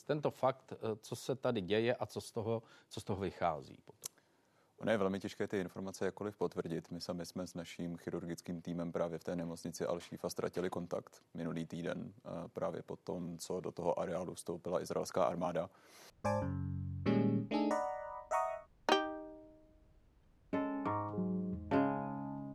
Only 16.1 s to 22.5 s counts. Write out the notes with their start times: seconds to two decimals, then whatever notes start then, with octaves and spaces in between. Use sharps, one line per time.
16.24 G#2 C5 D5 G#5 A5 D6
16.42 F#2 C#3
17.06 A#2 D#3 G3 G#3 C#4 G#4
17.51 A3 D4 D#4 G#4 A4
17.71 D5 D#5 F#5 A#5 B5
18.31 D#5 E5 F#5 A#5 C#6 D#6
18.89 D#4 G4
20.53 G#3 C#4 A4
20.85 G#2 A#5 C#6 D6
21.13 F#3 G#4
21.52 E2
21.71 C#3 G#3 G#4 A5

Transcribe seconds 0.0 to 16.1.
Tento fakt, eh, co se tady děje a co z toho, co z toho vychází potom? Ono je velmi těžké ty informace jakkoliv potvrdit. My sami jsme s naším chirurgickým týmem právě v té nemocnici Al-Shifa ztratili kontakt minulý týden právě po tom, co do toho areálu vstoupila izraelská armáda